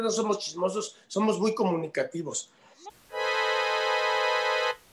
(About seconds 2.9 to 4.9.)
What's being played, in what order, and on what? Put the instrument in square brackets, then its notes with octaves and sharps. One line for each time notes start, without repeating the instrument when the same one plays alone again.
[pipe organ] A4 B4 C5 D#5 G#5 B5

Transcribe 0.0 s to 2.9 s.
no somos chismosos, somos muy comunicativos.